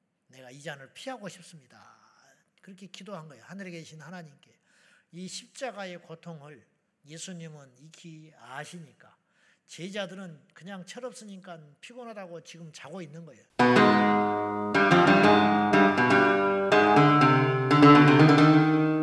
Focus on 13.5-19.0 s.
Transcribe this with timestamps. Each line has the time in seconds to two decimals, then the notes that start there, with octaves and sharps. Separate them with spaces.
13.59 B2 B3
13.76 G#2 G#3
14.74 G2 G3
14.91 F2 F3
15.07 G2 G3
15.23 G#2 G#3
15.73 G2 G3
15.98 B2
16.10 G2 G3
16.72 G#2 G#3
16.96 D3
17.21 C3
17.71 D3
17.82 D3
17.95 B2
18.08 C3
18.19 D#3
18.29 D3
18.38 D#3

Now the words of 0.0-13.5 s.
내가 이 잔을 피하고 싶습니다. 그렇게 기도한 거예요. 하늘에 계신 하나님께. 이 십자가의 고통을 예수님은 익히 아시니까 제자들은 그냥 철없으니까 피곤하다고 지금 자고 있는 거예요.